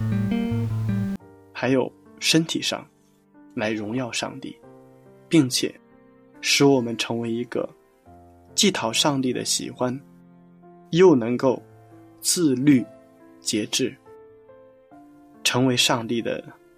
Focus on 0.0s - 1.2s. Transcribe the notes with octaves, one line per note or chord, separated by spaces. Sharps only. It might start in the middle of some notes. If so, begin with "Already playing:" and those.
Already playing: A2
G3
A#3
A2
A2
G3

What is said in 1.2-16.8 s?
还有身体上来荣耀上帝，并且使我们成为一个既讨上帝的喜欢，又能够自律、节制，成为上帝的